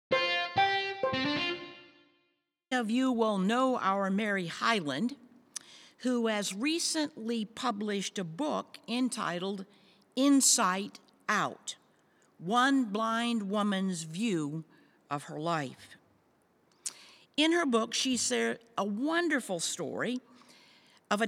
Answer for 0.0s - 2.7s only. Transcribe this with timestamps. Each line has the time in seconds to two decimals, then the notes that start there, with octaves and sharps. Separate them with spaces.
0.12 F4 C5
0.57 G4 G5
1.03 C5
1.13 C4
1.25 D4
1.36 F4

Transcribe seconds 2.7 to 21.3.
of you will know our Mary Highland, who has recently published a book entitled Insight Out one blind woman's view of her life. In her book, she shared a wonderful story of a